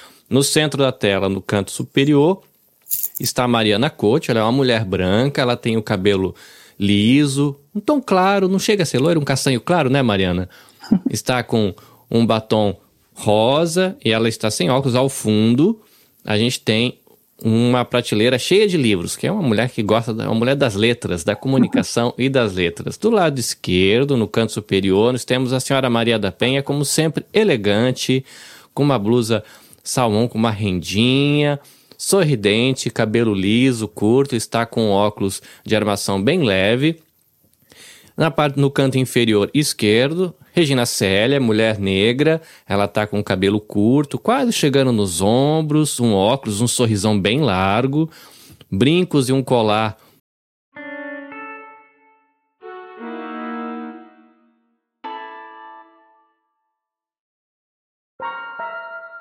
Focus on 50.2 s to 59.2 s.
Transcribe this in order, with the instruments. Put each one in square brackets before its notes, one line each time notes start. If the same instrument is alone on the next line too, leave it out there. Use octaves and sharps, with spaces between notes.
[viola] C#4 [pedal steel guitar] D4
[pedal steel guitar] A4
[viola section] F#4 A4
A#3 D#4 E4 F#4
[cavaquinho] E4 A4 D5
[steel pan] C5 A#5 C#6 [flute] F6
[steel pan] E5 A#5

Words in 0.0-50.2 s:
No centro da tela, no canto superior, está a Mariana Cote, ela é uma mulher branca, ela tem o cabelo liso, um tom claro, não chega a ser loiro, um castanho claro, né, Mariana? Está com um batom rosa e ela está sem óculos ao fundo a gente tem uma prateleira cheia de livros, que é uma mulher que gosta, da, uma mulher das letras, da comunicação e das letras. Do lado esquerdo, no canto superior, nós temos a senhora Maria da Penha, como sempre, elegante, com uma blusa salmão com uma rendinha, sorridente, cabelo liso, curto, está com óculos de armação bem leve. Na parte, no canto inferior esquerdo, Regina Célia, mulher negra, ela tá com o cabelo curto, quase chegando nos ombros, um óculos, um sorrisão bem largo, brincos e um colar